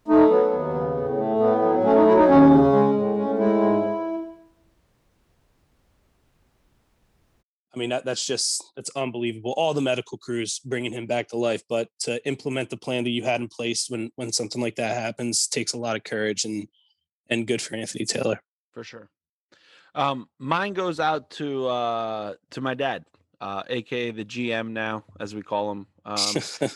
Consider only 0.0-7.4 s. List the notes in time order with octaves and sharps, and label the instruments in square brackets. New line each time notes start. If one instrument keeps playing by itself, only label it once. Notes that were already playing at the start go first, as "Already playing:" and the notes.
[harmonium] A3 D#4
F#3 B3
D#2
C#3
A2
A3
A2 B3
F#3
A3 C#4
D#4
F#3 E4
D#4
D#2 C#4
C#3
G#3
A2
A2 C#4
G#3 E4
G#2